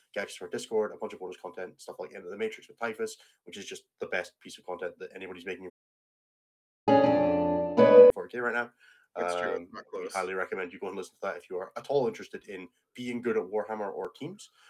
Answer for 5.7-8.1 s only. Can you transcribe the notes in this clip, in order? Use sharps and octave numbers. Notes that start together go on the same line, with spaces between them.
C#4 D4 G#4
F2 D4
G#3 B3 D4 B4 C#5 D#5